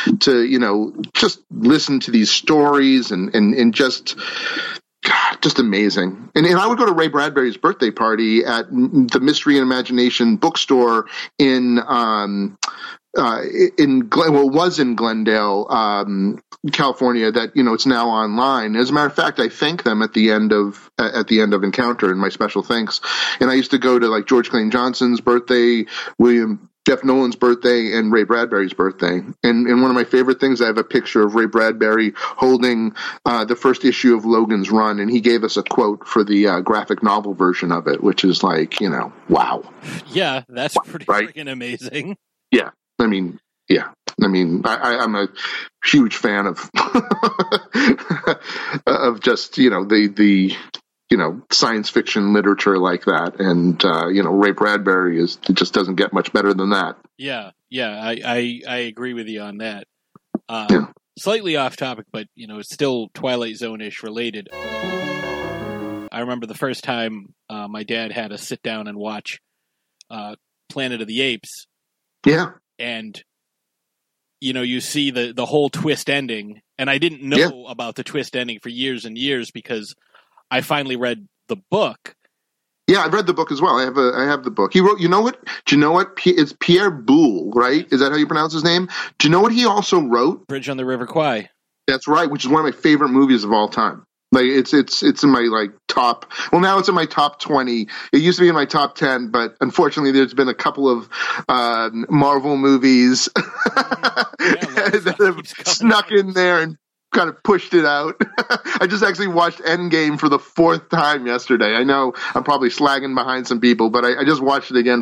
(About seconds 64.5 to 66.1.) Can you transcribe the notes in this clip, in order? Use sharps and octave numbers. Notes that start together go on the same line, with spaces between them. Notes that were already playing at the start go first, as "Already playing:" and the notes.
Already playing: D2 C#5
A3
F#3
D3
D2
A1
G#3
G#2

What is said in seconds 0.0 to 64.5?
to, you know, just listen to these stories and and and just God, just amazing. And, and I would go to Ray Bradbury's birthday party at the Mystery and Imagination bookstore in um, uh, in Glen, well, was in Glendale, um, California. That you know, it's now online. As a matter of fact, I thank them at the end of at the end of Encounter in my special thanks. And I used to go to like George Clayton Johnson's birthday, William F. Nolan's birthday and Ray Bradbury's birthday. And, and one of my favorite things, I have a picture of Ray Bradbury holding uh, the first issue of Logan's Run, and he gave us a quote for the uh, graphic novel version of it, which is like, you know, wow. Yeah, that's pretty Right. freaking amazing. Yeah, I mean, yeah. I mean, I, I, I'm a huge fan of of just you know the the you know science fiction literature like that, and uh, you know Ray Bradbury is it just doesn't get much better than that. Yeah, yeah, I I, I agree with you on that. Um, Yeah. slightly off topic, but you know, it's still Twilight Zone ish related.